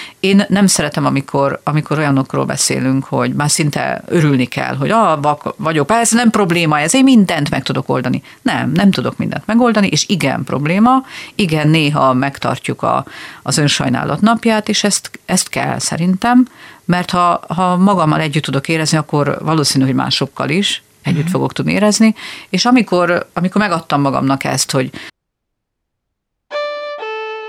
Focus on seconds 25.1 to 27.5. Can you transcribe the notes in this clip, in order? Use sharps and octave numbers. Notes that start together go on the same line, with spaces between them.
D5
A4